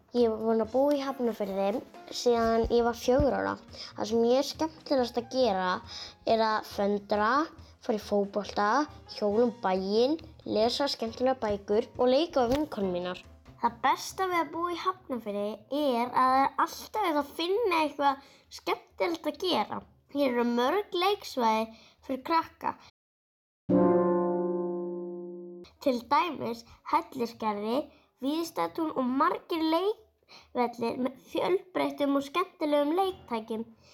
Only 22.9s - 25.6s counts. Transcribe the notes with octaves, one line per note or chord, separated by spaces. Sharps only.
F#3 D4 F4 C5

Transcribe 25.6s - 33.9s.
til dæmis hellisgerði, víðstættún og margir leikvellir með fjölbreyttum og skemmtilegum leiktækjum,